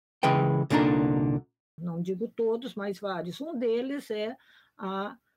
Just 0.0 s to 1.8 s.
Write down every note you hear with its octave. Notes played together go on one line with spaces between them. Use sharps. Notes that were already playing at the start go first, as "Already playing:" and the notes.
C#3 E3 G#3 B4 G5
C2 A#2 D3 D4 D#4 A#4